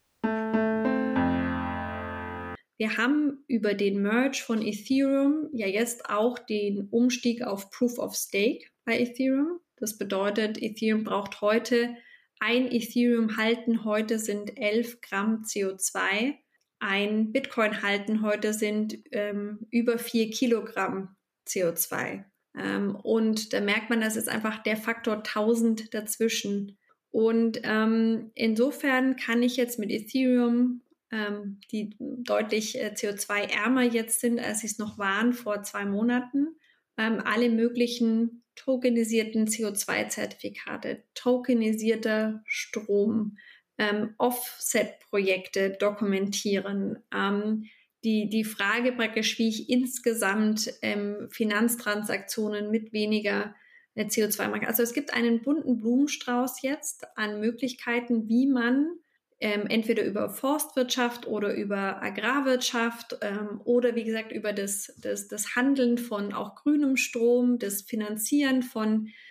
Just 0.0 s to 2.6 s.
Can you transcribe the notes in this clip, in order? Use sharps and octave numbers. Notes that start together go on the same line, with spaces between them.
A3
A3
C4
F2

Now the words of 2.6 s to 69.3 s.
Wir haben über den Merge von Ethereum ja jetzt auch den Umstieg auf Proof of Stake bei Ethereum. Das bedeutet, Ethereum braucht heute ein Ethereum halten heute sind 11 Gramm CO2. Ein Bitcoin halten heute sind ähm, über 4 Kilogramm CO2. Ähm, und da merkt man, das ist einfach der Faktor 1000 dazwischen. Und ähm, insofern kann ich jetzt mit Ethereum ähm, die deutlich äh, CO2-ärmer jetzt sind, als sie es noch waren vor zwei Monaten, ähm, alle möglichen tokenisierten CO2-Zertifikate, tokenisierter Strom, ähm, Offset-Projekte dokumentieren, ähm, die, die Frage praktisch, wie ich insgesamt ähm, Finanztransaktionen mit weniger äh, CO2 mache. Also es gibt einen bunten Blumenstrauß jetzt an Möglichkeiten, wie man ähm, entweder über Forstwirtschaft oder über Agrarwirtschaft ähm, oder wie gesagt über das, das, das Handeln von auch grünem Strom, das Finanzieren von